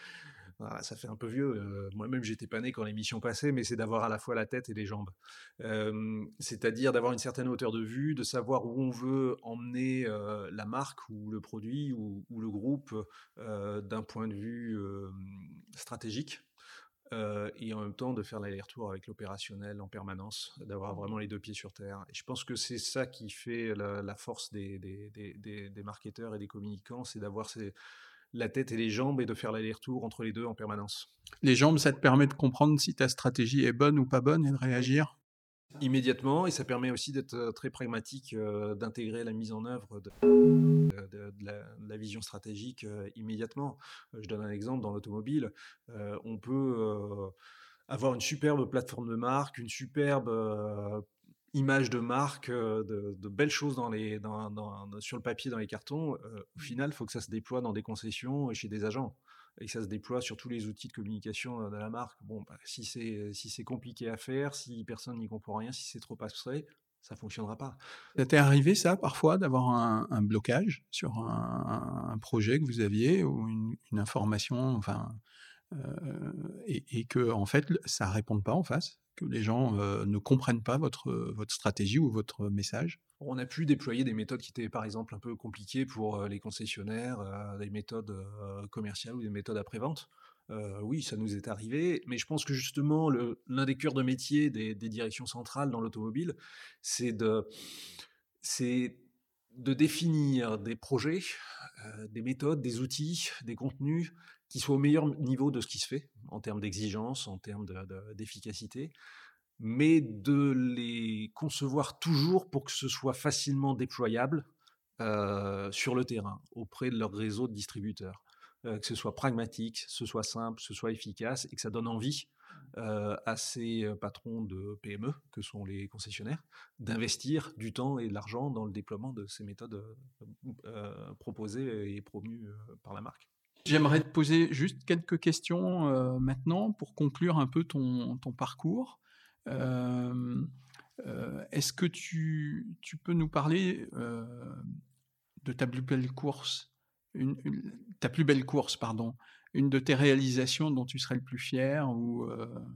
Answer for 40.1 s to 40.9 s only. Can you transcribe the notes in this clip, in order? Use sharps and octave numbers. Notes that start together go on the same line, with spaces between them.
B3 G#4
D#3
D#3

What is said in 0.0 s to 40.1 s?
Voilà, ça fait un peu vieux. Euh, Moi-même, j'étais pas né quand l'émission passait, mais c'est d'avoir à la fois la tête et les jambes. Euh, C'est-à-dire d'avoir une certaine hauteur de vue, de savoir où on veut emmener euh, la marque ou le produit ou, le groupe d'un point de vue stratégique. et en même temps de faire l'aller-retour avec l'opérationnel en permanence, d'avoir vraiment les deux pieds sur terre. Je pense que c'est ça qui fait la, force des, marketeurs et des communicants, c'est d'avoir ces la tête et les jambes et de faire l'aller-retour entre les deux en permanence. Les jambes, ça te permet de comprendre si ta stratégie est bonne ou pas bonne et de réagir? Immédiatement et ça permet aussi d'être très pragmatique, euh, d'intégrer la mise en œuvre de,